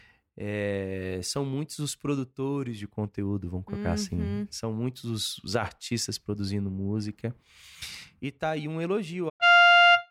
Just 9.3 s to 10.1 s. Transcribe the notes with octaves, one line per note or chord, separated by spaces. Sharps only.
F5